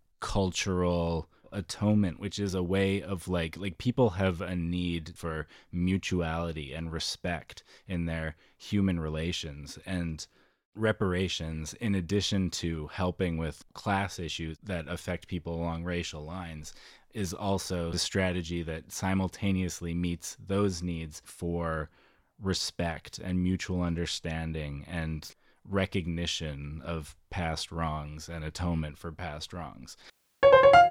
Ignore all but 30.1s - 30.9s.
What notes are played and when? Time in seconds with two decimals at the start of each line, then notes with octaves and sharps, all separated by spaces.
30.43 C#5
30.52 C5
30.63 C#5
30.73 F5